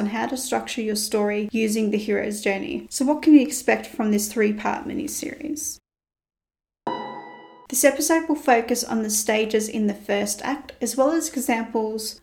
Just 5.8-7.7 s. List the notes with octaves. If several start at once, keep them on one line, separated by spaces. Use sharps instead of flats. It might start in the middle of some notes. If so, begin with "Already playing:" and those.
B5